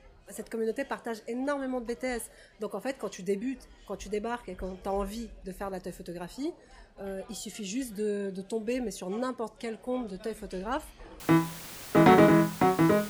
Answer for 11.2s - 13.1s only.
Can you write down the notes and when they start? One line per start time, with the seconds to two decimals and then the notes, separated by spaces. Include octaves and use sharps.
11.29 E3
11.95 E3 G#3
12.06 F#3 A3
12.18 E3 G#3
12.28 E3 G#3
12.61 F#3
12.79 E3
12.89 G#3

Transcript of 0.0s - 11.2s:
Cette communauté partage énormément de BTS. Donc en fait, quand tu débutes, quand tu débarques et quand tu as envie de faire de la toy photographie, euh, il suffit juste de, tomber mais sur n'importe quel compte de toy photographe